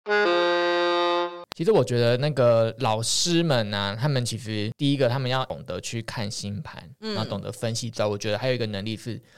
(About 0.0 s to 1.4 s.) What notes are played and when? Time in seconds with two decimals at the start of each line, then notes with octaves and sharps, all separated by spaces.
0.09 G#3
0.25 F3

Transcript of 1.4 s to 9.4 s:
其实我觉得那个老师们呢、他们其实第一个他们要懂得去看星盘，然后懂得分析之后，我觉得还有一个能力是